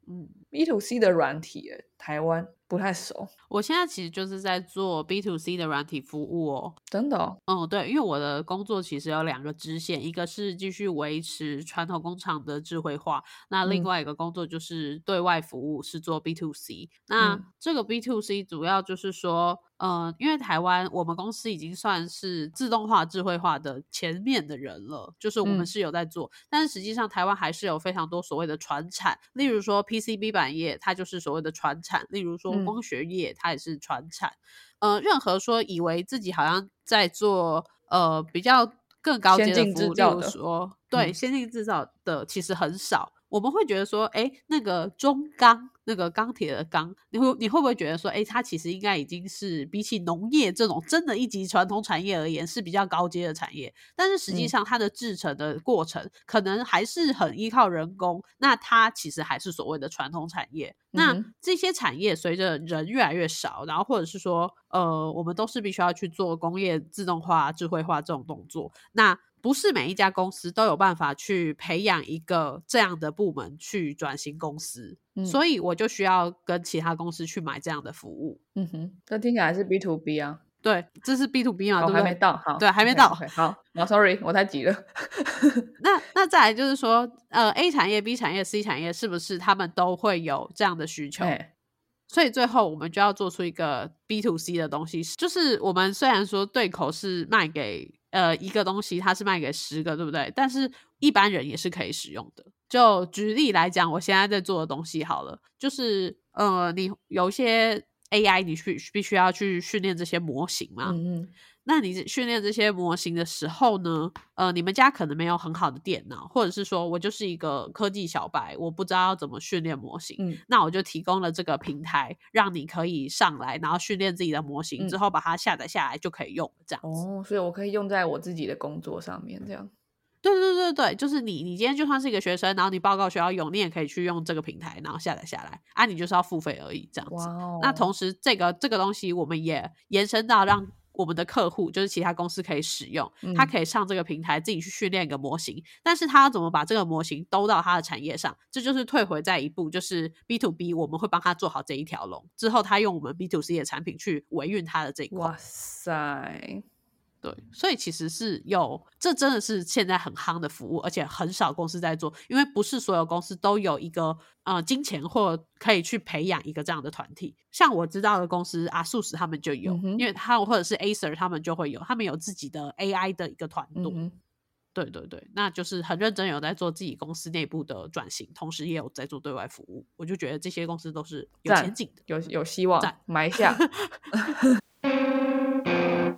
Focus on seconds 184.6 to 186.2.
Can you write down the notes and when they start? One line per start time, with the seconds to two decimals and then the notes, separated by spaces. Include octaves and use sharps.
184.84 C4 C#4
185.66 F3 B3 C4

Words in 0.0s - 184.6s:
嗯，B to C 的软体耶，台湾不太熟，我现在其实就是在做 B to C 的软体服务哦。真的、哦。嗯，对，因为我的工作其实有两个支线，一个是继续维持传统工厂的智慧化，那另嗯外一个工作就是对外服务，是做 B to C。那、嗯这个 B to C 主要就是说，呃，因为台湾我们公司已经算是自动化、智慧化的前面的人了，就是我们嗯是有在做，但是实际上台湾还是有非常多所谓的传产，例如说 PCB 板业，它就是所谓的传产；例如说嗯光学业，它也是传产。呃，任何说以为自己好像在做呃比较更高阶的服务，例如说对、嗯先进制造的其实很少。我们会觉得说，哎，那个中钢，那个钢铁的钢，你会你会不会觉得说，哎，它其实应该已经是比起农业这种真的一级传统产业而言是比较高阶的产业？但是实际嗯上它的制成的过程可能还是很依靠人工，那它其实还是所谓的传统产业。那这些产业随着人越来越少，然后或者是说，呃，我们都是必须要去做工业自动化、智慧化这种动作。那不是每一家公司都有办法去培养一个这样的部门去转型公司，嗯所以我就需要跟其他公司去买这样的服务。嗯哼，这听起来是 B to B 啊，对，这是 B to B 嘛，哦，对？还没到，好，对还没到好，哦，sorry，我太急了。那那再来就是说，呃，A 产业、B 产业、C 产业是不是他们都会有这样的需求？哎，所以最后我们就要做出一个 B to C 的东西，就是我们虽然说对口是卖给呃一个东西，它是卖给十个，对不对？但是一般人也是可以使用的。就举例来讲，我现在在做的东西好了，就是呃，你有一些 AI，你去必须要去训练这些模型嘛。嗯嗯那你训练这些模型的时候呢，呃，你们家可能没有很好的电脑，或者是说我就是一个科技小白，我不知道要怎么训练模型，嗯那我就提供了这个平台，让你可以上来，然后训练自己的模型，嗯之后把它下载下来就可以用了，这样子。哦，所以我可以用在我自己的工作上面，这样。对对对对，就是你，你今天就算是一个学生，然后你报告学校用，你也可以去用这个平台，然后下载下来啊，你就是要付费而已，这样子。哦那同时，这个这个东西我们也延伸到让我们的客户，就是其他公司可以使用，嗯他可以上这个平台自己去训练一个模型，但是他要怎么把这个模型兜到他的产业上，这就是退回在一步，就是 B to B，我们会帮他做好这一条龙，之后他用我们 B to C 的产品去维运他的这一块。哇塞，对，所以其实是有，这真的是现在很夯的服务，而且很少公司在做，因为不是所有公司都有一个呃金钱或可以去培养一个这样的团体。像我知道的公司阿素斯他们就有，嗯因为他们或者是 Acer 他们就会有，他们有自己的 AI 的一个团队。对对对，那就是很认真有在做自己公司内部的转型，同时也有在做对外服务。我就觉得这些公司都是有前景的。有有希望埋，下。